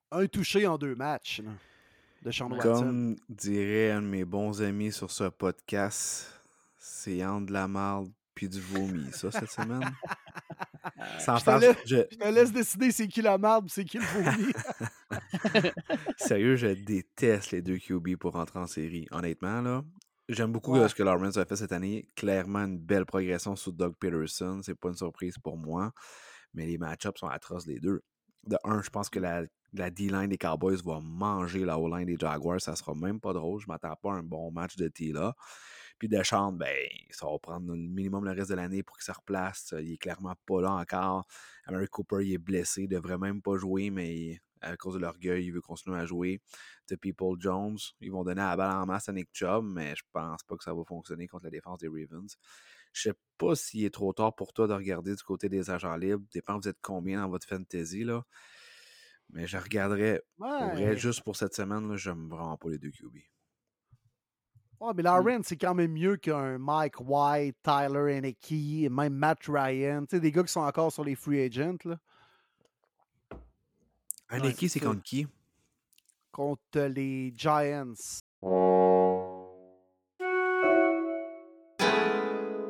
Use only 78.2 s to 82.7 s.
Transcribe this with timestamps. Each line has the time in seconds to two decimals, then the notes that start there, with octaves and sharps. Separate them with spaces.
78.43 F#2
80.19 F#4
80.63 E4 C#5 E5
81.79 G#3 A3 B3 C#4 E4 G#4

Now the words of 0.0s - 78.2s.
Un touché en deux matchs de Sean Watson. Comme dirait un de mes bons amis sur ce podcast, c'est entre de la marde puis du vomi, ça, cette semaine. Sans je, te laisse, je... te laisse décider c'est qui la marde c'est qui le vomi. Sérieux, je déteste les deux QB pour rentrer en série. Honnêtement, là, J'aime beaucoup ce que Lawrence a fait cette année. Clairement, une belle progression sous Doug Peterson. C'est pas une surprise pour moi. Mais les match-ups sont atroces, les deux. De un, je pense que la, la D-line des Cowboys va manger la O-line des Jaguars. Ça sera même pas drôle. Je m'attends pas à un bon match de T là. Puis Deschamps, ben, ça va prendre le minimum le reste de l'année pour qu'il se replace. Il est clairement pas là encore. Amari Cooper, il est blessé. Il devrait même pas jouer, mais à cause de l'orgueil, il veut continuer à jouer. The People Jones, ils vont donner la balle en masse à Nick Chubb, mais je pense pas que ça va fonctionner contre la défense des Ravens. Je sais pas s'il est trop tard pour toi de regarder du côté des agents libres. Dépend vous êtes combien dans votre fantasy, là. Mais je regarderais, juste pour cette semaine, j'aime vraiment pas les deux QB. Ouais, mais Lawrence, c'est quand même mieux qu'un Mike White, Tyler Henneke, même Matt Ryan. Tu sais, des gars qui sont encore sur les free agents. Là. Henneke, c'est contre qui? Contre les Giants,